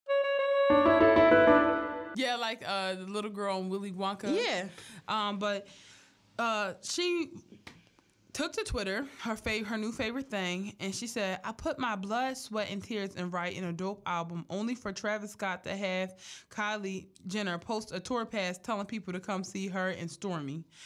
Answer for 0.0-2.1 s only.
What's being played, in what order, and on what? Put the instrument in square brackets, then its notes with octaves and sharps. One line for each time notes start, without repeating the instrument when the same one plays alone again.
[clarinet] C#5
C#5
C#5
[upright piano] D4
E4
[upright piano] E4 [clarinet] A4
[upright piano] E4
[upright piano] E4 [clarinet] B4
[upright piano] D4 [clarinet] B4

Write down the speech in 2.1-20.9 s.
yeah, like uh, the little girl in Willy Wonka. Yeah. Um, but uh, she took to Twitter her fav- her new favorite thing, and she said, "I put my blood, sweat, and tears in writing a dope album, only for Travis Scott to have Kylie Jenner post a tour pass telling people to come see her and Stormi.